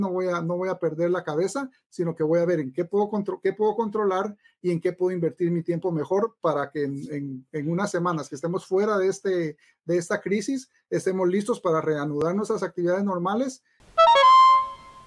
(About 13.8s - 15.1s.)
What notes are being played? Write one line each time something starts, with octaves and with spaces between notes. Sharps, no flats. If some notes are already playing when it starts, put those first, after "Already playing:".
E5
A#5
C#5
C6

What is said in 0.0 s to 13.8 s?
no voy a, no voy a perder la cabeza, sino que voy a ver en qué puedo, qué puedo controlar y en qué puedo invertir mi tiempo mejor para que en, en, unas semanas que estemos fuera de, este, de esta crisis, estemos listos para reanudar nuestras actividades normales